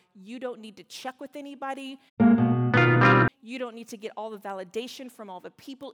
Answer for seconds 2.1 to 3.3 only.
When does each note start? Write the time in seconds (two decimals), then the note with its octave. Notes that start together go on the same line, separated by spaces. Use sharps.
2.20 G#3 A#3
2.38 B2
2.74 B2 D#3 B3 F4
3.01 G3 C4 F4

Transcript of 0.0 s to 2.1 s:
You don't need to check with anybody.